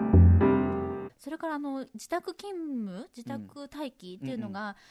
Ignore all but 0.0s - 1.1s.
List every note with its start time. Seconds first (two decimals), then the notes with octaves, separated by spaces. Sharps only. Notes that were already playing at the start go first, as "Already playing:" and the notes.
Already playing: D2 C3 G3
0.13 F2
0.41 C3 G3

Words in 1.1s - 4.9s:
それからあの自宅勤務、自宅待機っていうのが、